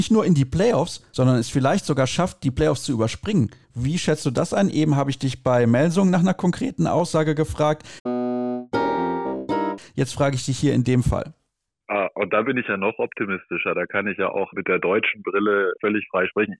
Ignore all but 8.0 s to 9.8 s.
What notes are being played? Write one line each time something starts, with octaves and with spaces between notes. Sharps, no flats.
B2
E1 C#4 G4 A#4
F2
C2
G2 D#4 E4 A#4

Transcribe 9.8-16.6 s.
Jetzt frage ich dich hier in dem Fall. Ah, und da bin ich ja noch optimistischer. Da kann ich ja auch mit der deutschen Brille völlig frei sprechen.